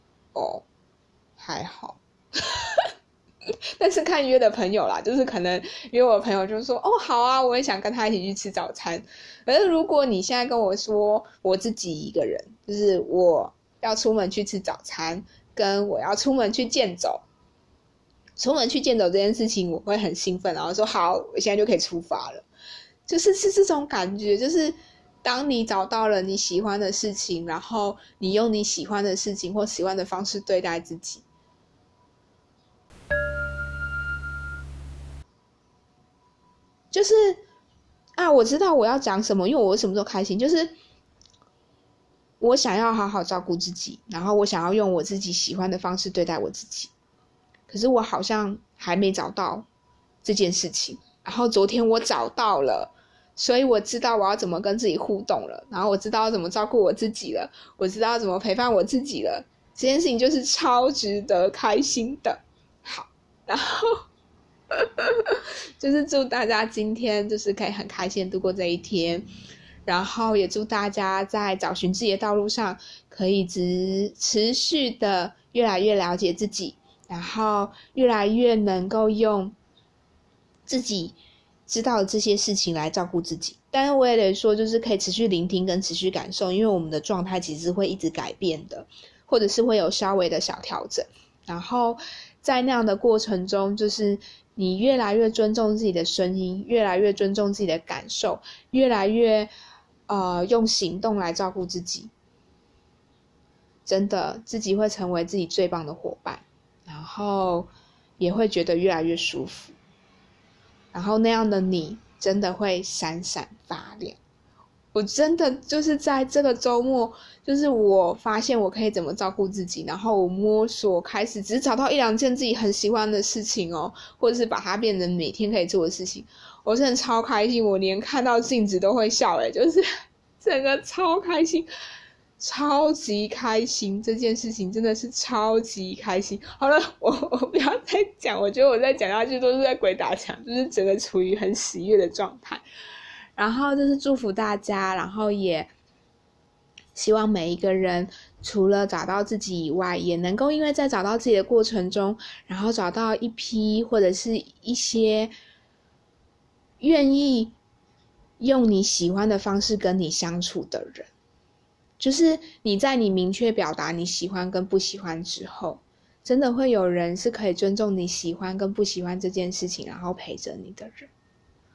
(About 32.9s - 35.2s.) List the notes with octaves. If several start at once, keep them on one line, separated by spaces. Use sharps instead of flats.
C#2 D5 F6 G#6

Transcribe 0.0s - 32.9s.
哦，还好。但是看约的朋友啦，就是可能约我朋友就说，哦，好啊，我也想跟他一起去吃早餐。可是如果你现在跟我说，我自己一个人，就是我要出门去吃早餐，跟我要出门去健走，出门去健走这件事情，我会很兴奋，然后说好，我现在就可以出发了。就是是这种感觉，就是当你找到了你喜欢的事情，然后你用你喜欢的事情或喜欢的方式对待自己，